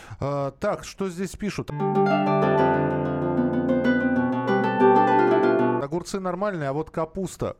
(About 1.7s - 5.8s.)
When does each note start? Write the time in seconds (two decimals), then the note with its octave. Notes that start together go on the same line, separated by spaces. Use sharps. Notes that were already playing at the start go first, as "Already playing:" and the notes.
Already playing: D3 D4
1.80 G3
1.95 G3
2.06 D4 E5 F5
2.26 D3 D5
2.42 F2 A4
2.57 F2 B4
2.74 D3
2.90 D3
3.05 F3
3.22 F3
3.37 B3
3.53 B3
3.68 B3 C5
3.84 B3 B4
4.00 C4
4.16 B2
4.32 B2
4.47 G3 B4
4.63 G3 A4
4.80 B2 G4
4.95 D4 A4
5.07 D4 B4
5.19 F4
5.27 D4 E4
5.43 B2 F4
5.59 B2